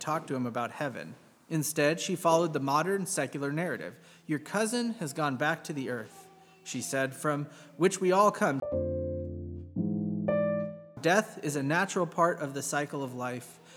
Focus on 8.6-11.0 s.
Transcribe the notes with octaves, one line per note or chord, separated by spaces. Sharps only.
D5
F2 D3 F3 A3 C5
G#2 E3 G#3
D5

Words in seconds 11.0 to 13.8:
Death is a natural part of the cycle of life.